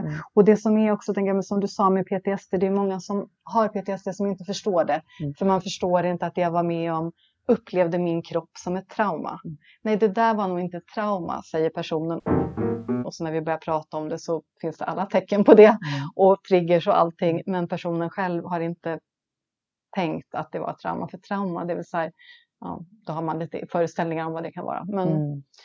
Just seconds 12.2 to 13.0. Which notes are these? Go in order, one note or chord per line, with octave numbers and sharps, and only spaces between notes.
E2 C3 D#3 F#3 A4
A2 F#3 A#3
B2